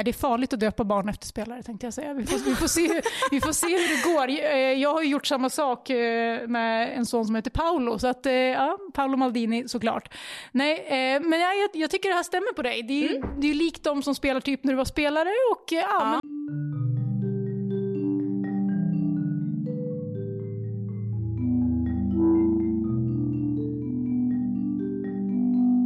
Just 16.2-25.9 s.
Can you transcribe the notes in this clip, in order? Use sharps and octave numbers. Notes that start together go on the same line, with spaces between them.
D4
D3
B2
G3
G4
G3
G4
D4
G3
G3
E3
D4
D3
A3
B4
A2
G4
A2
G3
A2
E2
B3
E2
G3
E4
A3
A3
B2
D4
D4
A4
B3
B3
G3
D4
G4
G3
B3
B3